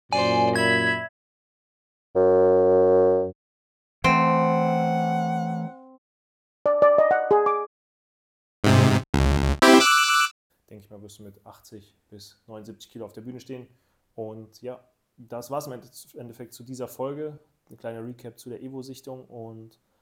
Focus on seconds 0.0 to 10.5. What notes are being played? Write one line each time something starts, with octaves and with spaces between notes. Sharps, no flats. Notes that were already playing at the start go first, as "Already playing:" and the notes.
F#2 A#2 C5 D5 G#5
E5 B5 G#6
F#2
E3 A3 C4 F#5
D5
D5
D#5
F#5
G#4
D6
G#2 C3
C#2
C4 E4 G4
D6 E6 F#6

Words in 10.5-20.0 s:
denke ich mal, wirst du mit 80 bis 79 Kilo auf der Bühne stehen. Und ja, das war es im Endeffekt zu dieser Folge. Ein kleiner Recap zu der Evo-Sichtung und